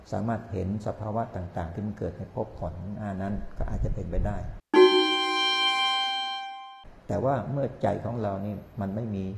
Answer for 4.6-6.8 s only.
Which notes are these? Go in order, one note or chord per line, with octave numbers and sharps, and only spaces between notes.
D#4 F#4 G5 C6